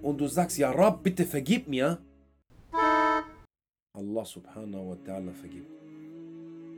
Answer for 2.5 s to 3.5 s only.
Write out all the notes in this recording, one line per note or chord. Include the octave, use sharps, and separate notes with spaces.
D#4 E4 A4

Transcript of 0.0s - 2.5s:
Und du sagst, ja Rab, bitte vergib mir.